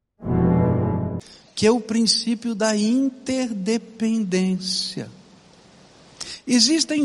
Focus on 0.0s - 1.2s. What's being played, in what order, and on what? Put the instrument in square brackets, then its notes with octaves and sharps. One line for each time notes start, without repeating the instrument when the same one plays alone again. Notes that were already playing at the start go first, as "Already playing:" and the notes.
[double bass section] F1 G2 B2 E3 G#3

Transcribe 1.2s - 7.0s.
que é o princípio da interdependência. Existem